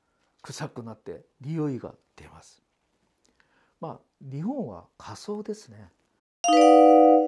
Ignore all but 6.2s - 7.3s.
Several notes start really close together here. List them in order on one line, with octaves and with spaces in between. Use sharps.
F5 D#4 B4 D5 F#5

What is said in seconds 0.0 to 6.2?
臭くなって匂いが出ます。まあ日本は仮想ですね。